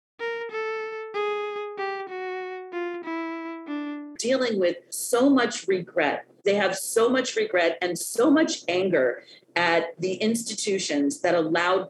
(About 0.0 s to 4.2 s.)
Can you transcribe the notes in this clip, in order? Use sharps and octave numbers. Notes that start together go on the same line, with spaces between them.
A#4
A4
G#4
G4
F#4
F4
E4
D4